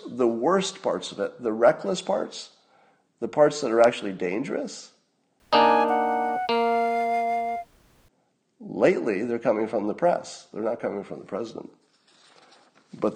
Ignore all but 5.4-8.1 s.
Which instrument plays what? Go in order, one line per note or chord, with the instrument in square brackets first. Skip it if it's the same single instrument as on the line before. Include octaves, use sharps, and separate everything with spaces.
[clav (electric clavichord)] A#3 D4 D#4 [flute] G#5
[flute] F#5
[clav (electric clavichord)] A#3 [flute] F5